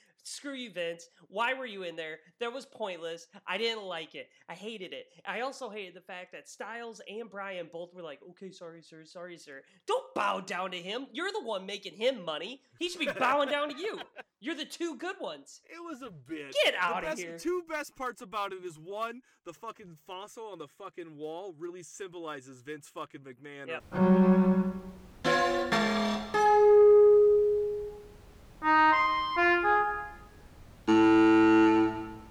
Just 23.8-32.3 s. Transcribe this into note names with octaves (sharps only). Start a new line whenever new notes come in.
F#3 G3
B3 F4 C#5
G#3
G#4
D#4
C6
F4
G#4
A2